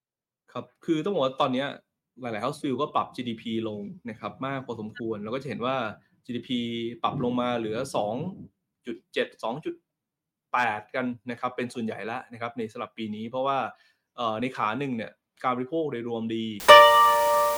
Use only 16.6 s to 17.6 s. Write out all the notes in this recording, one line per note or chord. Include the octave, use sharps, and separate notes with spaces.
A#4 D5